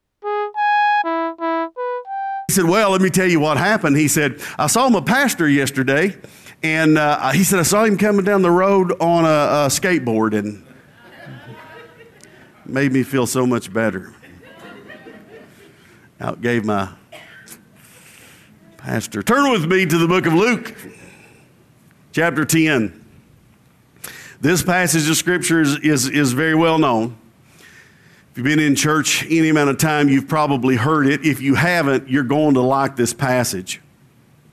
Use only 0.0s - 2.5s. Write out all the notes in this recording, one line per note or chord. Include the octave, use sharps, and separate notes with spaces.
G#4
G#5
E4
E4
B4
G5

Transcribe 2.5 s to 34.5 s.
said, Well, let me tell you what happened. He said, I saw my pastor yesterday, and uh, he said, I saw him coming down the road on a, a skateboard, and made me feel so much better. Outgave my pastor. Turn with me to the book of Luke, chapter 10. This passage of scripture is, is, is very well known. If you've been in church any amount of time, you've probably heard it. If you haven't, you're going to like this passage.